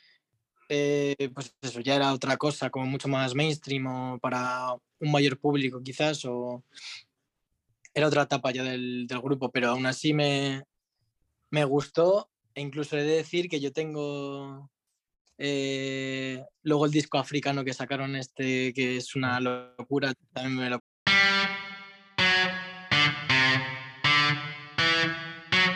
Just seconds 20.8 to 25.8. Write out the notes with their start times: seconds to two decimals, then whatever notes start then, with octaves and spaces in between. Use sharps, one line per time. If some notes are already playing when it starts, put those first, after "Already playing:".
21.07 G3
22.19 F#3
22.93 D3
23.30 C3
24.05 D3
24.79 E3
25.53 F#3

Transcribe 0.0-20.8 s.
eh, pues eso ya era otra cosa, como mucho más mainstream o para un mayor público quizás, o era otra etapa ya del, del grupo, pero aún así me, me gustó e incluso he de decir que yo tengo eh, luego el disco africano que sacaron este, que es una locura, también me lo